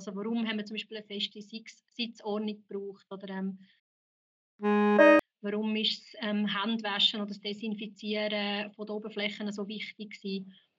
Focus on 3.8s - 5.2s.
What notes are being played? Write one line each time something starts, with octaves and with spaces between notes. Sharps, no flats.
G#3
D#4 D5